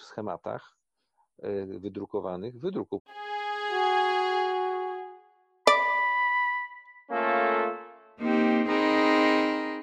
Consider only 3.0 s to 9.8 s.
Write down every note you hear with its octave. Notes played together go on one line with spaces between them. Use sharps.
G#4
F#4
D5 B5
A3 A#3 C#4 F4 A4
A#3 C4 D#4 G4
C4 D#4 G#4 A#4 D#5 B5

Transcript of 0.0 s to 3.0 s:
schematach, wydrukowanych, wydruku